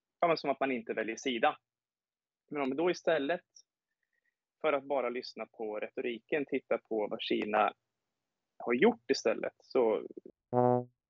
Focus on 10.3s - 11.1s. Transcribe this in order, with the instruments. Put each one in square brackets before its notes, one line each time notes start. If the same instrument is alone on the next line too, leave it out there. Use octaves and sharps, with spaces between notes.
[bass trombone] B2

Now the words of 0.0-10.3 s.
ja, men som att man inte väljer sida. Men om vi då istället för att bara lyssna på retoriken tittar på vad Kina har gjort istället, så,